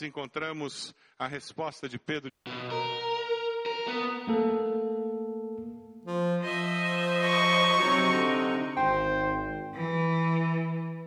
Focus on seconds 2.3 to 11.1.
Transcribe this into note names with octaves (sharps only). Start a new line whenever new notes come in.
B2
A#4
A#4
B3
A3 A#3 A4
F3
F3 C5 D#5 E5
C#6
C3 F#3 D#4
D3
G#1 C5 G5
E3